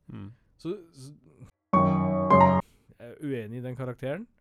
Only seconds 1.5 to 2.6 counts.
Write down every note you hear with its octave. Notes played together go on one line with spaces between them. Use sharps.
F#2 D#3 C#6
F#2 C#3 C6
A#5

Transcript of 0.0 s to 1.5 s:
mm. Så, så